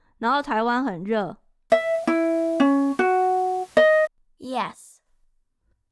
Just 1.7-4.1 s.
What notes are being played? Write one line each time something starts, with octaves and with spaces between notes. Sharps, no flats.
E5
E4
C#4
F#4
D#5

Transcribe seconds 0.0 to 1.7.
然后台湾很热。